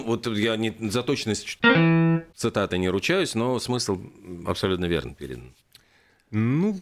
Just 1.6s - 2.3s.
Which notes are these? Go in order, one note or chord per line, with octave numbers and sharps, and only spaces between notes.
A#3
C4
E3